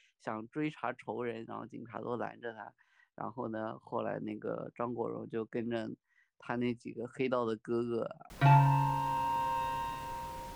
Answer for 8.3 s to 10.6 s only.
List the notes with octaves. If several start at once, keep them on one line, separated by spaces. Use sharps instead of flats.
C#3 C5 A5 A#5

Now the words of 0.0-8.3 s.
想追查仇人，然后警察都拦着他，然后呢，后来那个张国荣就跟着他那几个黑道的哥哥。